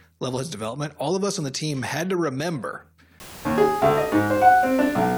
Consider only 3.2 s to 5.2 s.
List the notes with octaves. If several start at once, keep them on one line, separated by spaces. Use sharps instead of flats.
D#2
G#4
D2
D#5
G#2
C5
F#5
C4
D4
B1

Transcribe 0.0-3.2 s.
Levelhead's development, all of us on the team had to remember